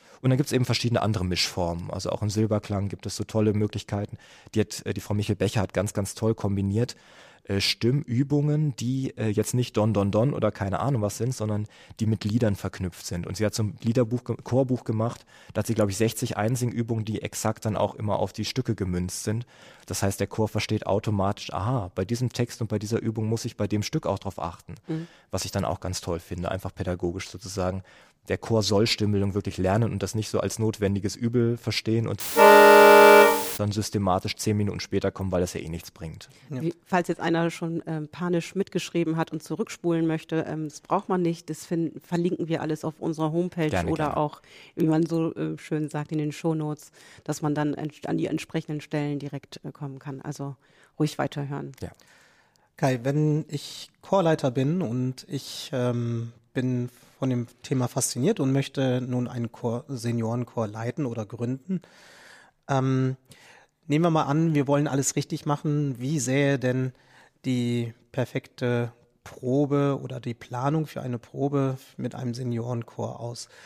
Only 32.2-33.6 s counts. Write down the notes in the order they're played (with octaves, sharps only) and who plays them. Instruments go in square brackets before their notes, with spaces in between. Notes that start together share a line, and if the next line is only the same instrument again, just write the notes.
[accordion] G#3 D4 A#4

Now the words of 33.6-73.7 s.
dann systematisch zehn Minuten später kommen, weil das ja eh nichts bringt. Ja. Wie, falls jetzt einer schon ähm, panisch mitgeschrieben hat und zurückspulen möchte, ähm, das braucht man nicht. Das find, verlinken wir alles auf unserer Homepage gerne, oder gerne. auch, wie man so äh, schön sagt, in den Shownotes, dass man dann an die entsprechenden Stellen direkt äh, kommen kann. Also ruhig weiterhören. Ja. Kai, wenn ich Chorleiter bin und ich ähm, bin von dem Thema fasziniert und möchte nun einen Chor, Seniorenchor leiten oder gründen. Ähm, nehmen wir mal an, wir wollen alles richtig machen. Wie sähe denn die perfekte Probe oder die Planung für eine Probe mit einem Seniorenchor aus?